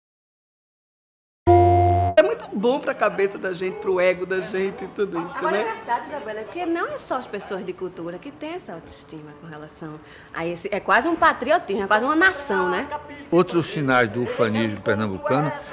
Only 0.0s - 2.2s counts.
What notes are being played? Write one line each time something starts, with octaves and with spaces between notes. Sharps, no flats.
F#2 F4 F5